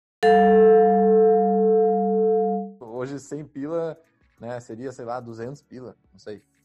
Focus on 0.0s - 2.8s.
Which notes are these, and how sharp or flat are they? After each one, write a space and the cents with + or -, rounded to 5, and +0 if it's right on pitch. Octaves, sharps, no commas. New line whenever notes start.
G3 +0 A4 +0 F5 +20